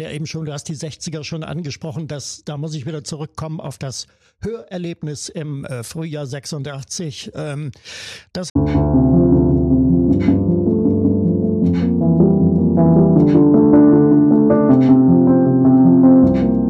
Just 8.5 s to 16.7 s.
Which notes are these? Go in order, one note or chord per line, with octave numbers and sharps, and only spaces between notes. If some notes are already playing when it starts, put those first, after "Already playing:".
D2
D2
C3
F3
D2
D2
C3
F3
G2
G2
F3
A3
G2
G2
F3
A3
F2
A#3
E3
G3
F2
A#3
E3
G3
D3
D3
A3
D4
D3
D3
A3
D4
C3
C3
F3
C4
C3
C3
F3
C4
C2
A#3